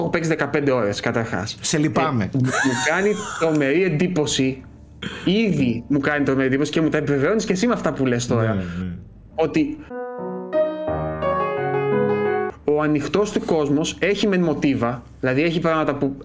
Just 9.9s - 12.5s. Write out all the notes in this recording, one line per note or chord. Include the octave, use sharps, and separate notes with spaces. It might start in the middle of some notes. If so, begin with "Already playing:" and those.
Already playing: B3
F#3
D#4 D#5
D#2
F#3 C#5
G#4
C#3 F#4
G#4
G#2 B4
G#4
F#4